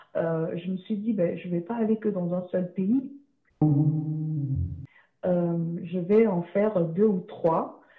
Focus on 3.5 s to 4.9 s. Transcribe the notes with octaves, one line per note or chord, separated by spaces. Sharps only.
D#3
C#3
D#3
C#3
C3
F2